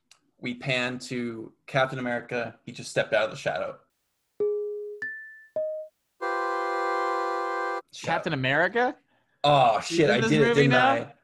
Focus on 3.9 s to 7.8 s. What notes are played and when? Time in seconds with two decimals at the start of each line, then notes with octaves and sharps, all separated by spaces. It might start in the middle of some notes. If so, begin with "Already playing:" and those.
4.40 G#4
5.02 A6
5.56 D#5
6.21 F4 G4 B4 C5 C6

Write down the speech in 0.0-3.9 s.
We pan to Captain America. He just stepped out of the shadow.